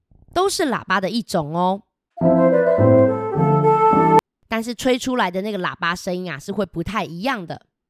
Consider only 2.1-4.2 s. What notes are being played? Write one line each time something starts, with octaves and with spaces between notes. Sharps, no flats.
F5
F3 C4 E4 C5 E5
C5 E5
B4 D5
C5 E5
B4
A2 G3 C4 E4 C5
A4
G4
D3 F3 A3 A4
A4
E3 G3 D4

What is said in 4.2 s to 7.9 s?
但是吹出来的那个喇叭声音啊，是会不太一样的。